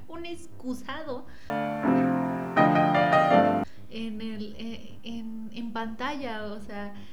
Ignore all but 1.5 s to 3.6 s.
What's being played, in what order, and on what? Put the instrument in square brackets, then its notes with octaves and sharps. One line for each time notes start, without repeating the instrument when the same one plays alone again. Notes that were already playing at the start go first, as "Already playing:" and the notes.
Already playing: [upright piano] D2 D3 A3 D5 F5
D2 C3 F3 C4
D2 D3 F3 D#5 G5
D#5 G5
D5 F5
D#5 G5
G2 F3 A3 C4 D5 F5